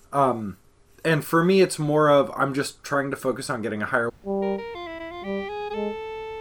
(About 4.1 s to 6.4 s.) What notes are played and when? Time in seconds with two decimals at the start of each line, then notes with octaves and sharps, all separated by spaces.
4.26 G3
4.42 A#4
4.58 A#4
4.75 F4
4.87 E4
5.00 E4
5.12 F4
5.24 G3 G4
5.49 G#4
5.70 G#4
5.74 G#3 A4